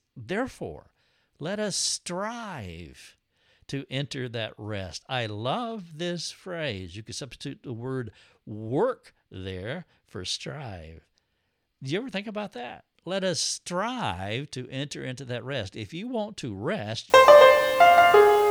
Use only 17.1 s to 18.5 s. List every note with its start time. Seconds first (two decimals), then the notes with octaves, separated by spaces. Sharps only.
17.14 C5
17.28 D5
17.41 C5
17.80 F5
17.98 F5
18.14 G#4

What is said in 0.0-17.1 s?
therefore let us strive to enter that rest. I love this phrase. You could substitute the word work there for strive. Do you ever think about that? Let us strive to enter into that rest. If you want to rest,